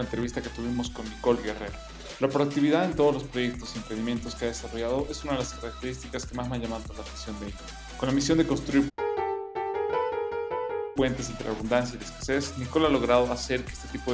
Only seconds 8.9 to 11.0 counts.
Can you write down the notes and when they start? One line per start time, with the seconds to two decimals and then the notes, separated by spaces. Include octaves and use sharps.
8.98 G#4 A#4
9.17 G4 A4
9.55 G4 A4
9.74 G#4 A#4
9.89 A#4
9.93 A4 B4
10.12 G#4 A#4
10.31 G#4 A#4
10.51 A4 B4
10.69 G#4 A#4